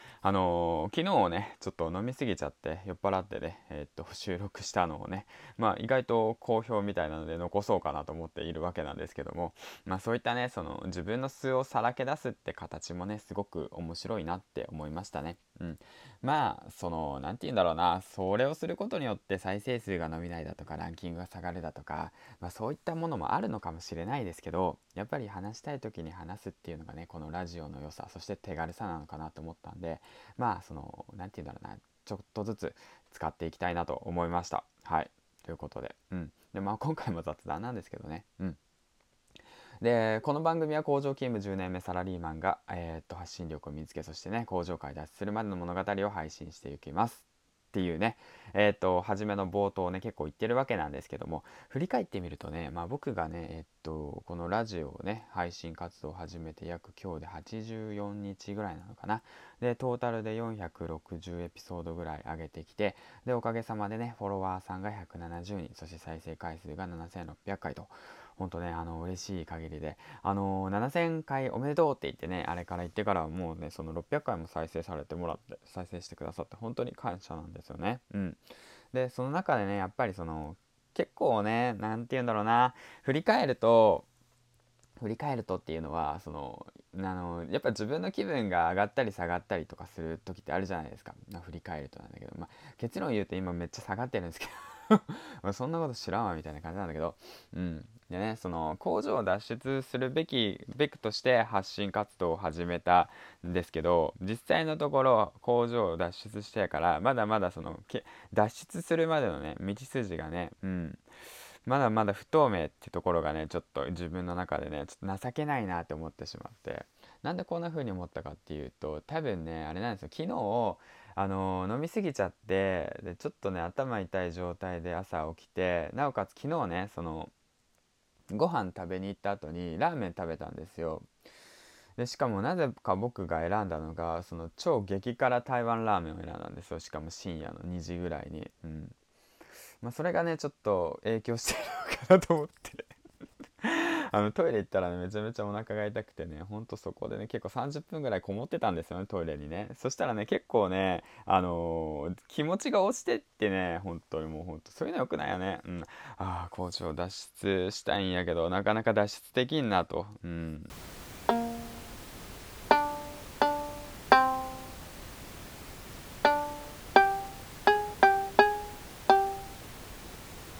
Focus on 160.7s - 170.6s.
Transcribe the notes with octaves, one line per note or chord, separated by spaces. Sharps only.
A#3
D4
D4
C4
D4
G4
G#4
G4
G#4
G4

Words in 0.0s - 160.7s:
あのー、昨日ね、ちょっと飲みすぎちゃって、酔っ払ってね、えっ、ー、と、収録したのをね、まあ意外と好評みたいなので残そうかなと思っているわけなんですけども、まあそういったね、その自分の素をさらけ出すって形もね、すごく面白いなって思いましたね。うん。まあ、その、なんて言うんだろうな、それをすることによって再生数が伸びないだとかランキングが下がるだとか、まあ、そういったものもあるのかもしれないですけどやっぱり話したい時に話すっていうのがねこのラジオの良さそして手軽さなのかなと思ったんでまあその何て言うんだろうなちょっとずつ使っていきたいなと思いました。はいということで,、うん、でまあ、今回も雑談なんですけどね。うん でこの番組は工場勤務10年目サラリーマンが、えー、っと発信力を見つけそしてね工場界脱出するまでの物語を配信していきます。っていうね、えっ、と、初めの冒頭ね、結構言ってるわけなんですけども、振り返ってみるとね、まあ僕がね、えっ、と、このラジオをね、配信活動を始めて約今日で84日ぐらいなのかな。で、トータルで460エピソードぐらい上げてきて、で、おかげさまでね、フォロワーさんが170人、そして再生回数が7600回と、ほんとね、あの、嬉しい限りで、あの、7000回おめでとうって言ってね、あれから言ってからもうね、その600回も再生されてもらって、再生してくださって、本当に感謝なんですよね。うん。で、その中でね、やっぱりその、結構ね、何て言うんだろうな、振り返ると、振り返るとっていうのはそのあのやっぱ自分の気分が上がったり下がったりとかする時ってあるじゃないですか、振り返るとなんだけど、まあ、結論言うと今めっちゃ下がってるんですけど。まそんなこと知らんわみたいな感じなんだけど、うん。でね、その工場を脱出するべき、べくとして発信活動を始めたんですけど、実際のところ工場を脱出してから、まだまだその、脱出するまでのね、道筋がね、うん。まだまだ不透明ってところがね、ちょっと自分の中でね、ちょっと情けないなって思ってしまって、なんでこんな風に思ったかっていうと、多分ね、あれなんですよ、昨日、あの飲みすぎちゃってでちょっとね頭痛い状態で朝起きてなおかつ昨日ねそのご飯食べに行った後にラーメン食べたんですよ。でしかもなぜか僕が選んだのがその超激辛台湾ラーメンを選んだんですよ。しかも深夜の2時ぐらいに。うん。まあそれがねちょっと影響してるのかなと思って。あのトイレ行ったらねめちゃめちゃお腹が痛くてねほんとそこでね結構30分ぐらいこもってたんですよねトイレにね。そしたらね結構ねあのー、気持ちが落ちてってね本当にもうほんと。そういうのよくないよね。うん。ああ校長脱出したいんやけどなかなか脱出できんなと。うん。